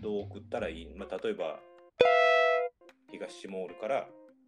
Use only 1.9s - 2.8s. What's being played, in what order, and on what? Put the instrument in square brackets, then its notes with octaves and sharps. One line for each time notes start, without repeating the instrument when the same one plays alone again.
[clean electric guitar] B4 F5 [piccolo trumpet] E5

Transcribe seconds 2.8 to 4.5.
東シモールから